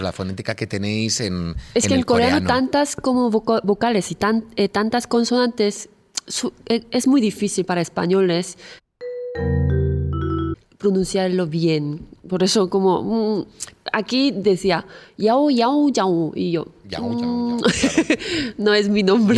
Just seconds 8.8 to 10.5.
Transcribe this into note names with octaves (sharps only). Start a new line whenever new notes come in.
B4
E2 C#3 F#3 B3 A#4
G4
E4
F#4
E4
F#4